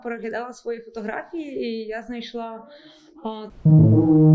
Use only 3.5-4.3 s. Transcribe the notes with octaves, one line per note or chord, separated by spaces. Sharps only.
D#3
A2
D#3
E3
D#3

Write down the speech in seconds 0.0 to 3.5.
переглядала свої фотографії, і я знайшла а,